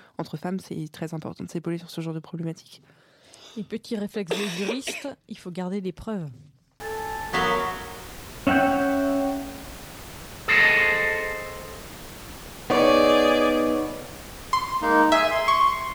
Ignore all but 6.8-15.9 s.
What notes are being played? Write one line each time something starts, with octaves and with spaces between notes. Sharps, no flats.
A4 G#5 A5
F#3 B3 F#4 A#4 E5 F5
C#4 E5 F#5 G5 G6
G#4 A4 C5 C#5 D#5 A5
B3 D#4 G#4 C#5 D5
C6
G#3 A#3 D#4
G#4 E5 G#5
C6
C#6